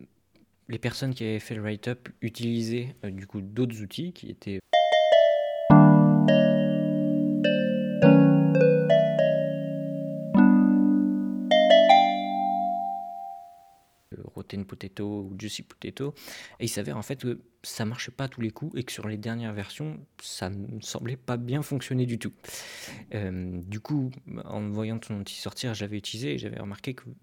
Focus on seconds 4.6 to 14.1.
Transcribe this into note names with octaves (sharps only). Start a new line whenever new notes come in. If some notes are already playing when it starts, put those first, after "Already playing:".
D#5 F5
D#5 F5
D5 E5
D#3 G3 A#3 D4
C#5 D#5
C5 D5
D#3 F#3 A3 C#4 B4 C#5
C5
B4
D5 E5
C#5 D#5
G3 B3 D4
D#5 F5
D5 E5
F5 G5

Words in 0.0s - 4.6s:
les personnes qui avaient fait le write-up utilisaient euh, du coup d'autres outils qui étaient